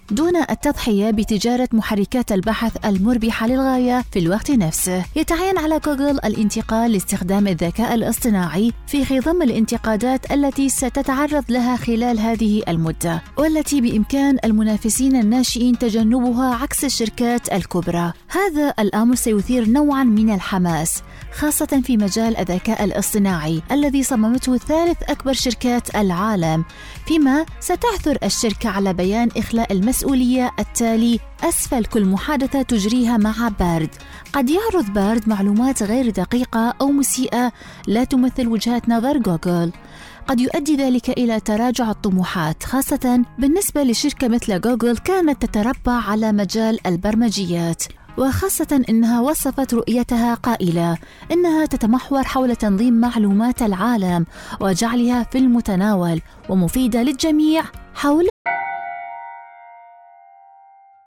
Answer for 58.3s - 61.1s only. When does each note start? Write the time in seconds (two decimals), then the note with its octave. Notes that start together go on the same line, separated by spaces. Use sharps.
58.46 F5 G5 A#5 F#6 B6 C#7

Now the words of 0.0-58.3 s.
دون التضحية بتجارة محركات البحث المربحة للغاية في الوقت نفسه. يتعين على جوجل الانتقال لاستخدام الذكاء الاصطناعي في خضم الانتقادات التي ستتعرض لها خلال هذه المدة والتي بإمكان المنافسين الناشئين تجنبها عكس الشركات الكبرى. هذا الأمر سيثير نوعا من الحماس خاصة في مجال الذكاء الاصطناعي الذي صممته ثالث أكبر شركات العالم فيما ستعثر الشركة على بيان إخلاء المسؤولية التالي أسفل كل محادثة تجريها مع بارد. قد يعرض بارد معلومات غير دقيقة أو مسيئة لا تمثل وجهات نظر جوجل. قد يؤدي ذلك إلى تراجع الطموحات خاصة بالنسبة لشركة مثل جوجل كانت تتربع على مجال البرمجيات. وخاصة إنها وصفت رؤيتها قائلة إنها تتمحور حول تنظيم معلومات العالم وجعلها في المتناول ومفيدة للجميع حول